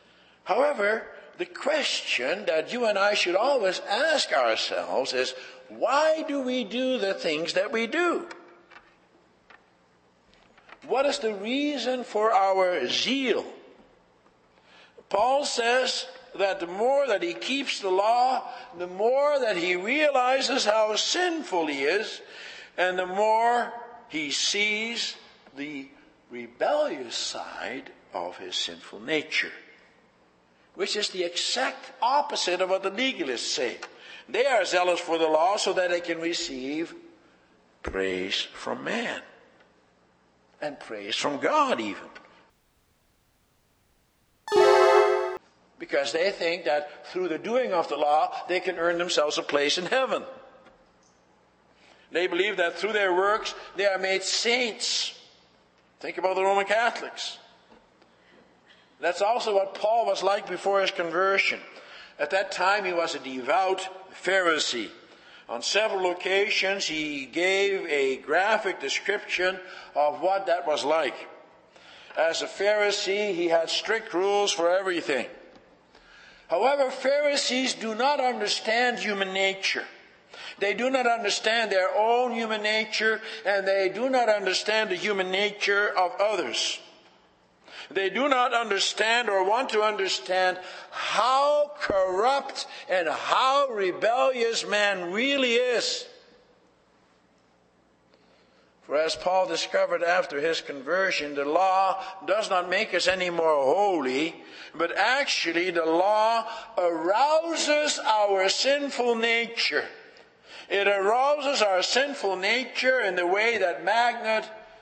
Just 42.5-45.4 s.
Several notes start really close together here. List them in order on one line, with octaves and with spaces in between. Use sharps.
A5 G#4 F#4 E5 C5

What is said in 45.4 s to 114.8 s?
Because they think that through the doing of the law, they can earn themselves a place in heaven. They believe that through their works, they are made saints. Think about the Roman Catholics. That's also what Paul was like before his conversion. At that time, he was a devout Pharisee. On several occasions, he gave a graphic description of what that was like. As a Pharisee, he had strict rules for everything. However, Pharisees do not understand human nature. They do not understand their own human nature and they do not understand the human nature of others. They do not understand or want to understand how corrupt and how rebellious man really is. For as Paul discovered after his conversion, the law does not make us any more holy, but actually the law arouses our sinful nature. It arouses our sinful nature in the way that magnet